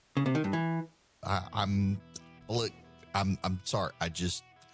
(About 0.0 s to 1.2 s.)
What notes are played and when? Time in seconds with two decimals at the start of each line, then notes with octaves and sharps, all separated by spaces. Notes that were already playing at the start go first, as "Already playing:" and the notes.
0.17 C#3
0.26 C3
0.35 D#3
0.44 G2
0.53 E3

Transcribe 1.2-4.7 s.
I, I'm look, I'm I'm sorry. I just